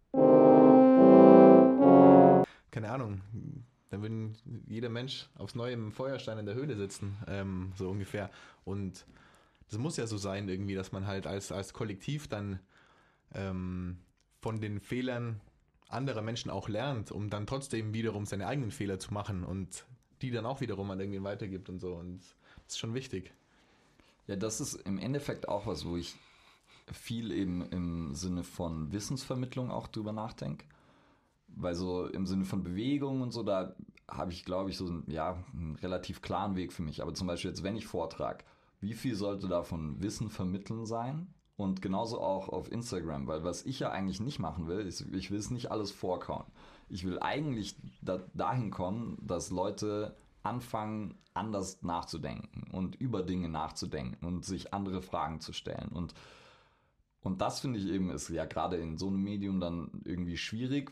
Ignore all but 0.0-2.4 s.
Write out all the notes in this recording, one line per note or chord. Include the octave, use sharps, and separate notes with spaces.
D2 C3 D#3 C4
A2 E3 G3
F2 C#3 F#3 C#4